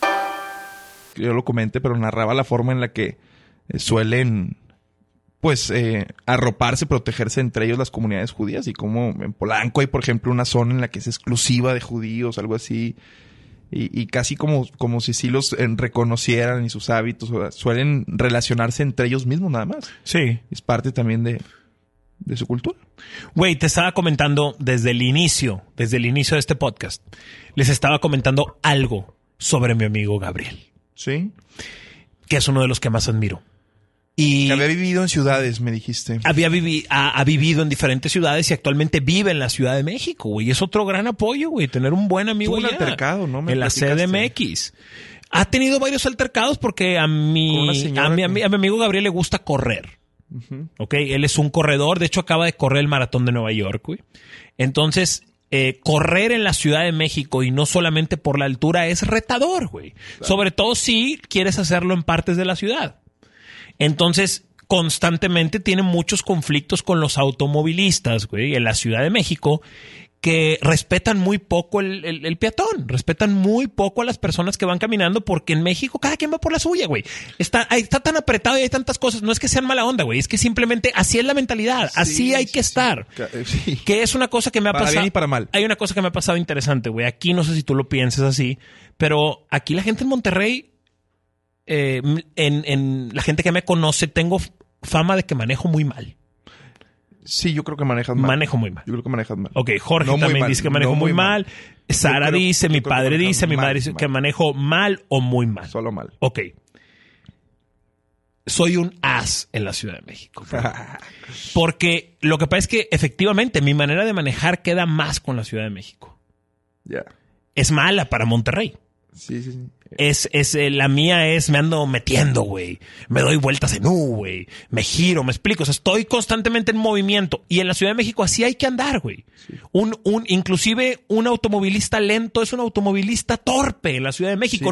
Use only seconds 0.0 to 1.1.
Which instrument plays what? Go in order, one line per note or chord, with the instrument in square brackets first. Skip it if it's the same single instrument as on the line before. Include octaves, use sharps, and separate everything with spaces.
[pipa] G3 D5 G5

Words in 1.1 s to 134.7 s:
que yo lo comente, pero narraba la forma en la que eh, suelen pues eh, arroparse, protegerse entre ellos las comunidades judías y como en Polanco hay por ejemplo una zona en la que es exclusiva de judíos, algo así. Y, y casi como, como si sí los eh, reconocieran y sus hábitos, suelen relacionarse entre ellos mismos nada más. Sí. Es parte también de, de su cultura. Güey, te estaba comentando desde el inicio, desde el inicio de este podcast, les estaba comentando algo sobre mi amigo Gabriel, Sí. que es uno de los que más admiro. Y Que había vivido en ciudades, me dijiste. había vivi- ha, ha vivido en diferentes ciudades y actualmente vive en la Ciudad de México, güey. Y es otro gran apoyo, güey, tener un buen amigo allá, altercado, ¿no? Me en la platicaste. CDMX. Ha tenido varios altercados porque a mi, a mi, a mi- a mi amigo Gabriel le gusta correr. Ok, él es un corredor. De hecho, acaba de correr el maratón de Nueva York, güey. Entonces, eh, correr en la Ciudad de México y no solamente por la altura es retador, güey. Sobre todo si quieres hacerlo en partes de la ciudad. Entonces, constantemente tiene muchos conflictos con los automovilistas, güey, en la Ciudad de México, que respetan muy poco el, el- el peatón, respetan muy poco a las personas que van caminando, porque en México cada quien va por la suya, güey. Está, ahí está tan apretado y hay tantas cosas. No es que sean mala onda, güey, es que simplemente así es la mentalidad, así Sí, hay sí, que estar. Eh, sí. Que es una cosa que me ha Para pasado. bien y para mal. Hay una cosa que me ha pasado interesante, güey. Aquí no sé si tú lo pienses así, pero aquí la gente en Monterrey, eh, en, en la gente que me conoce, tengo fama de que manejo muy mal. Sí, yo creo que manejas mal. Manejo muy mal. Yo creo que manejas mal. Ok, Jorge No también mal, dice que manejo no muy mal. mal. Sara creo- dice, mi padre dice, mi madre dice que manejo mal o muy mal. Solo mal. Ok. soy un as en la Ciudad de México. Porque lo que pasa es que efectivamente mi manera de manejar queda más con la Ciudad de México. Ya. Es mala para Monterrey. Sí, sí, sí. Es, es, eh, la mía es, me ando metiendo, güey. Me doy vueltas en U, güey. Me giro, me explico. O sea, estoy constantemente en movimiento. Y en la Ciudad de México así hay que andar, güey. Un, un, inclusive un automovilista lento es un automovilista torpe en la Ciudad de México.